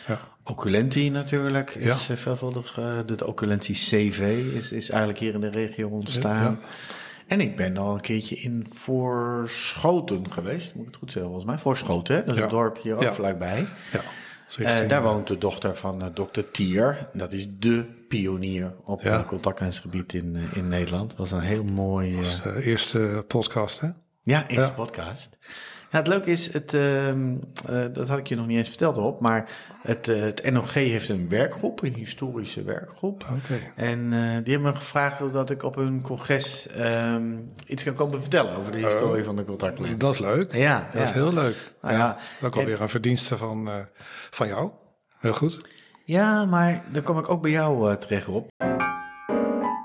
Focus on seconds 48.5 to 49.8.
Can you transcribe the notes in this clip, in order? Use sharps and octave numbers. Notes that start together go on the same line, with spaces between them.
A#1 F#3 C4 C5 E5
G#5 D6 F6 G6 C#7 D7
G#3 A#3 B3 C#4 D4
G#5 A5 B5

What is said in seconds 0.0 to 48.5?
Ja. Oculentie natuurlijk is ja. veelvuldig. Uh, de, de Oculentie CV is, is eigenlijk hier in de regio ontstaan. En ik ben al een keertje in Voorschoten geweest. Moet ik het goed zeggen volgens mij? Voorschoten, hè? dat is een dorp hier ook vlakbij. Ja. Uh, daar woont de dochter van uh, dokter Tier. Dat is de pionier op ja. uh, contactlensgebied in, in Nederland. Dat was een heel mooi... Dat was de eerste podcast, hè? Ja, eerste ja. podcast. Ja, het leuke is, het, uh, dat had ik je nog niet eens verteld op, maar het, uh, het NOG heeft een werkgroep, een historische werkgroep. Okay. En uh, die hebben me gevraagd of ik op hun congres um, iets kan komen vertellen over de historie uh, van de contactlens. Dat is leuk. Ja, dat ja. is heel leuk. Nou, ja. Ook alweer een verdienste van, van jou. Heel goed. Ja, maar dan kom ik ook bij jou uh, terecht op.